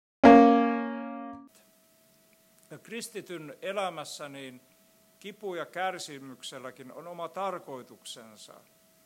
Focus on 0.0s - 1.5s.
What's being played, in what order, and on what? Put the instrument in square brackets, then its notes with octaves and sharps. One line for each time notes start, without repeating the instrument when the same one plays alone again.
[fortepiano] A#3 C#4